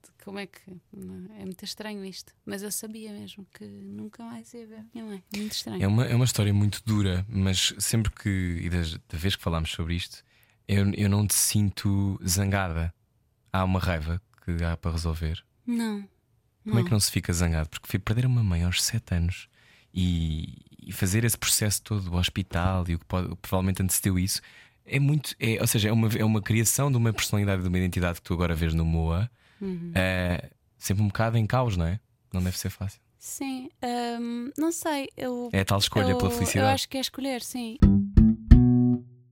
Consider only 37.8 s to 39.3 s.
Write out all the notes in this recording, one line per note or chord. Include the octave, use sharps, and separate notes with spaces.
G2
A2
B2